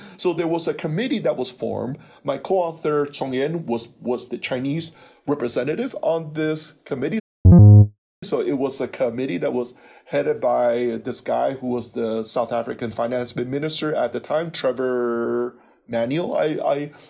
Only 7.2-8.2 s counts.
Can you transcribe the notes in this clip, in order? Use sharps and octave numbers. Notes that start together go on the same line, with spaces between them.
F#2
F3
G#2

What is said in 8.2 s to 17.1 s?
So it was a committee that was headed by this guy who was the South African finance minister at the time, Trevor Manuel, I, I,